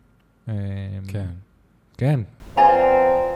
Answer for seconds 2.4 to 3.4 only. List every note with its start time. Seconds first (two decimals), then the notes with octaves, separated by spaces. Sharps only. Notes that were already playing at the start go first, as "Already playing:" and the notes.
2.57 F3 B3 C4 D5 G#5 A#5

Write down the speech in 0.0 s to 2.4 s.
אמ, כן. כן.